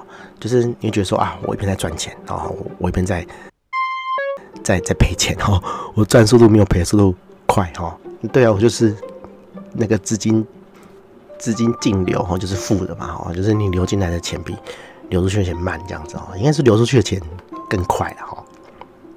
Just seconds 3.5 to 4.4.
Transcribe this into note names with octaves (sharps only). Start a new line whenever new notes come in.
C6
C#5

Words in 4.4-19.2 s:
在在赔钱哦，我赚速度没有赔速度快哈。对啊，我就是那个资金资金净流哈，就是负的嘛，哈，就是你流进来的钱比流出去的钱慢这样子哦，应该是流出去的钱更快了哈。